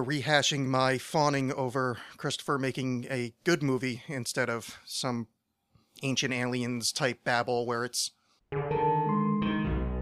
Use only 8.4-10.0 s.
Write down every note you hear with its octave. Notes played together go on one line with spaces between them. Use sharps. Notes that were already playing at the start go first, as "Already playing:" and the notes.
D3 G#4
D#3 A#4 A5
G#3 C6
D#3
B1 B2